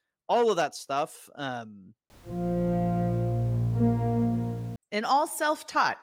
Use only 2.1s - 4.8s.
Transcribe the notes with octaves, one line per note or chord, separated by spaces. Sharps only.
A#1 A#2 F3
A#3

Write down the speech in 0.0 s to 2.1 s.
all of that stuff. Um,